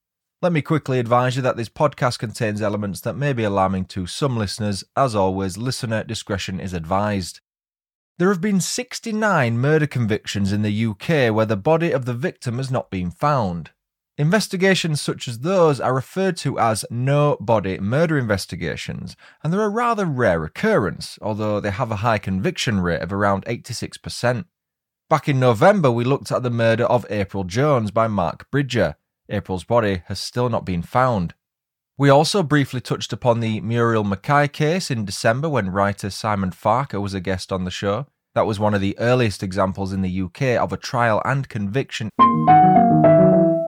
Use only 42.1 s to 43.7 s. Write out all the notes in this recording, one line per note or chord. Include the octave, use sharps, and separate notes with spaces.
A#3 C6
D#3
D#3 F#5
F#3
A#3 F5
D#3
D#3 E5
F#3
E3 E5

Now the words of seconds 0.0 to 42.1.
Let me quickly advise you that this podcast contains elements that may be alarming to some listeners. As always, listener discretion is advised. There have been 69 murder convictions in the UK where the body of the victim has not been found. Investigations such as those are referred to as no body murder investigations, and they're a rather rare occurrence, although they have a high conviction rate of around 86%. Back in November, we looked at the murder of April Jones by Mark Bridger. April's body has still not been found. We also briefly touched upon the Muriel McKay case in December when writer Simon Farquhar was a guest on the show. That was one of the earliest examples in the UK of a trial and conviction